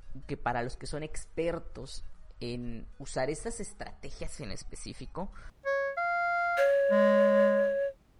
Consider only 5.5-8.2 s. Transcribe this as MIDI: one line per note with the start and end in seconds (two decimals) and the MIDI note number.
5.66 5.91 73
5.97 6.68 77
6.58 7.87 73
6.91 7.74 56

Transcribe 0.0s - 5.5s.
que para los que son expertos en usar esas estrategias en específico